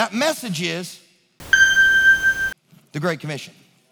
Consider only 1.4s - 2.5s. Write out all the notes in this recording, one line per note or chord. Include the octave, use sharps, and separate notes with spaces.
G6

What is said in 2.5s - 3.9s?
the Great Commission.